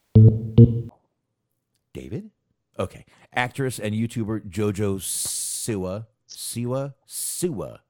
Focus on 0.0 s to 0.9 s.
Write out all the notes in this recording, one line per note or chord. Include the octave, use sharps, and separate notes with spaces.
A2
A#2